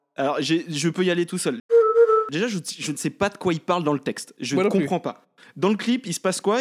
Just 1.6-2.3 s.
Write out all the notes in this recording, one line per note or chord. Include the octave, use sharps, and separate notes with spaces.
A#4
A4
A#4
A4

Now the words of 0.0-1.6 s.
alors je peux y aller tout seul.